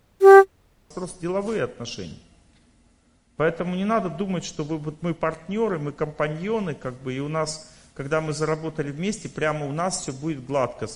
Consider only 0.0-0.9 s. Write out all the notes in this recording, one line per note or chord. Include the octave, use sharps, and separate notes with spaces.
G4